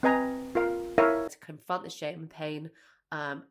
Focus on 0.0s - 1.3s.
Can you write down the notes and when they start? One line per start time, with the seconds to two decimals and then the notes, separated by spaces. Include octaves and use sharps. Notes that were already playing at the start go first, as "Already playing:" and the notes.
0.03 C4 B4 D#5 G#5 A#5
0.55 F4 A#4 F5
0.98 E4 A#4 C#5 E5 F5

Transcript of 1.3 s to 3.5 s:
to confront the shame and pain um,